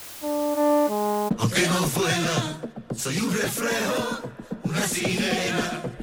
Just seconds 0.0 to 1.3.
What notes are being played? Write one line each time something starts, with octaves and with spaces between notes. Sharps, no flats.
D4
D4
G#3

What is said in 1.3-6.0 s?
Aunque no vuela, soy un reflejo, una sirena,